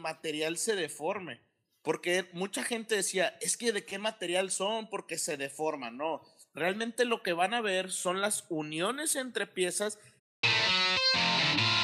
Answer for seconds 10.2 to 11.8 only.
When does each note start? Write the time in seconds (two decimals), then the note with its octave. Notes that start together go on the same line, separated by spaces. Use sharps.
10.44 A#2 A3
10.66 F#3
10.97 C5
11.14 F2 C3
11.38 E2 D3
11.58 A2 F4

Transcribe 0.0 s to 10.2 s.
material se deforme porque mucha gente decía, es que de qué material son, porque se deforman, no. Realmente lo que van a ver son las uniones entre piezas